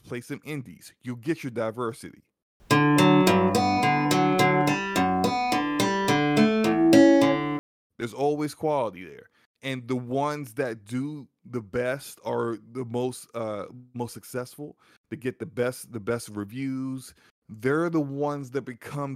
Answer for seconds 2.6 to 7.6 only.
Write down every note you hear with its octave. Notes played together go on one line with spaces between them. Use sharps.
D3
F#3
G2
B3
D3
F#3
D3
G3
F#2
B3
D3
G3
D3
A3
E2
C#4
D3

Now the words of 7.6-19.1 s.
There's always quality there. And the ones that do the best are the most uh most successful. They get the best the best reviews, they're the ones that become